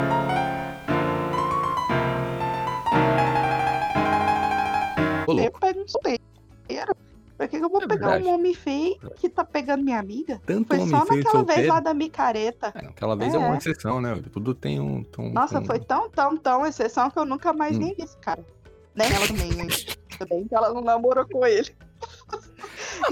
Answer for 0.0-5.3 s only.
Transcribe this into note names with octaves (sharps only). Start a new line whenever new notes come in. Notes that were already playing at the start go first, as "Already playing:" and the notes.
Already playing: C#2 C#3 F3 A3
A#5
F#5
G5
F#2 D3 F3 A#3
B5
C6
C#6
C6
B5
C#2 C3 F3 A#3
A5
A5
B5
A#5
C2 C3 D#3 F#3 A#3 A5
G#5
A5
G#5
G5
G#5
G5
G#5
G5
G#5
G5
F#2 D#3 G#3 G#5
G5
G#5
G5
G#5
G5
G#5
G5
G#5
G5
G#5
G5
F#2 D#3 F#3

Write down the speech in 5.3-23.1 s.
Ô, feio pega um solteiro. Pra que, que eu vou É pegar verdade. um homem feio que tá pegando minha amiga? tanto Foi só naquela vez lá da micareta. É, aquela vez é. É. uma exceção, né? Tudo tem um... um- Nossa, um- foi tão, tão, tão exceção que eu nunca mais Hum. nem vi esse cara. Nem ela também? Ainda bem que ela não namorou com ele. Ah,